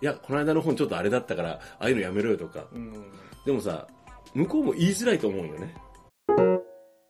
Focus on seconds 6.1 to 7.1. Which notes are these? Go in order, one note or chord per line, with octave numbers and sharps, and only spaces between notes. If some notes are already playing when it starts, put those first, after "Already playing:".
G#4
F#3 A#4